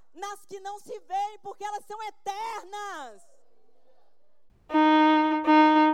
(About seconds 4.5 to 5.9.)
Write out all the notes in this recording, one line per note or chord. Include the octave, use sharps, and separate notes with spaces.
D#4
D#4